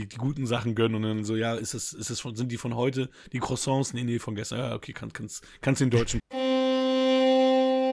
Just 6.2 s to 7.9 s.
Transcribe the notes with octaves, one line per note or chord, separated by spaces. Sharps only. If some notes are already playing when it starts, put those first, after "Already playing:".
C4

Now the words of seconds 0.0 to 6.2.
die, die, guten Sachen gönnen und dann so, ja, ist es, ist es von, sind die von heute die Croissants? Nee, nee, von gestern. Ja, okay, kann, kannst, kannst den Deutschen